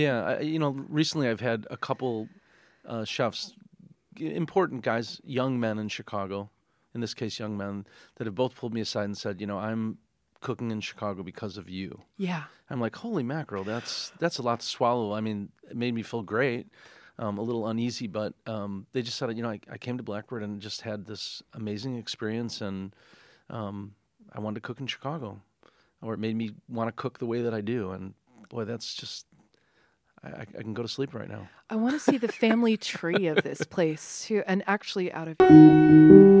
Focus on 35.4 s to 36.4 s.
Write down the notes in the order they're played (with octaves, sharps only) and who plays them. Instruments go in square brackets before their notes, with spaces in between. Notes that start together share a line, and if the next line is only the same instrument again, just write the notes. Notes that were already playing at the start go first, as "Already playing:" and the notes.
Already playing: [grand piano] F#4
[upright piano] D#3
D#3
D#3
G3